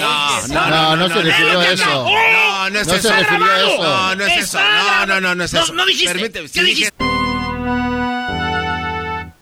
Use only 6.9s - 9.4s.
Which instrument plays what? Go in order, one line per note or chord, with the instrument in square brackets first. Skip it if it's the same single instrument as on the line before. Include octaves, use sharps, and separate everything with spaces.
[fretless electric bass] D#1 G3 C4 [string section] B3 [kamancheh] C6
[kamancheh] F#5
[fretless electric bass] E2 G2 [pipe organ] A4